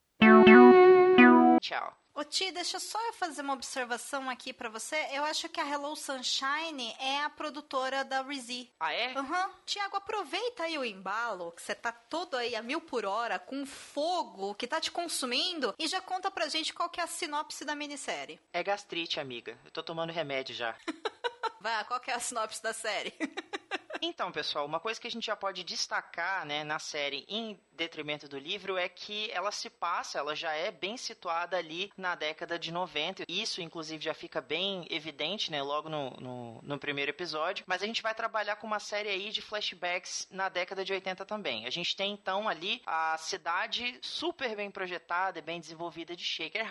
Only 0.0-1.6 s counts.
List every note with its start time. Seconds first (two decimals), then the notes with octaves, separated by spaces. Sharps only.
0.22 A3 F#4
0.47 A3
0.55 B3
1.17 B3 E4